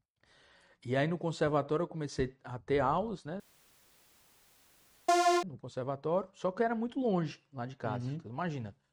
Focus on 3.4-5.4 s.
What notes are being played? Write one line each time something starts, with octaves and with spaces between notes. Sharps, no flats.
F4